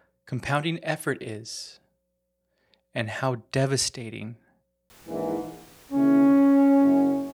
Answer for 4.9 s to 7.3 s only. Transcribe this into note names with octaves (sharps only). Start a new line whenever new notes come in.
A#1 G#2 E3
D#2 C#3 E3 C#4
F#1 F#2 C#3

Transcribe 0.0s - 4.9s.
compounding effort is and how devastating